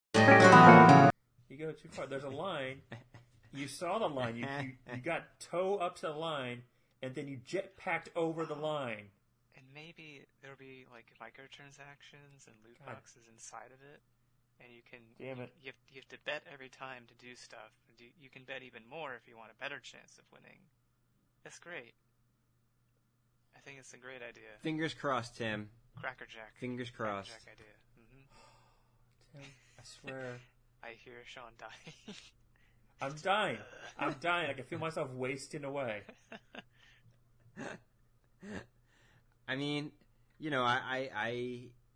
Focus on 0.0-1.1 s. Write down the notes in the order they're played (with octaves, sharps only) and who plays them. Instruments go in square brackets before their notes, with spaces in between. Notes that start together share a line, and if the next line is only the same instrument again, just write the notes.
[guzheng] A2 G3 D#5
[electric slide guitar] C#4 G4
[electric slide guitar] F#3 [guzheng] E4 F#4 C5
[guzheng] E3 [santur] B3
[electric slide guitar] F3 A#3 F#4
[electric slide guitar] C#3 [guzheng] F#3